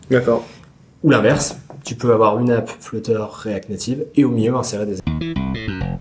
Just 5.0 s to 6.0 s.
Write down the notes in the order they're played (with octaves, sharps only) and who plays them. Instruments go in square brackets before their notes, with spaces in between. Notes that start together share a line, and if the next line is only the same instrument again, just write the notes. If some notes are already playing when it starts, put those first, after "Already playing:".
[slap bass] D#2
E3
C2
A2
F#2
F1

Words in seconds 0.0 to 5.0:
D'accord. Ou l'inverse, tu peux avoir une app Flutter React Native et au milieu insérer des